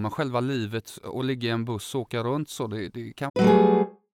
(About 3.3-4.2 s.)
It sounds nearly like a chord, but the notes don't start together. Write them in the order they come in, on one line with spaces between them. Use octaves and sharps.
B4 F#3 A3 G3 G#4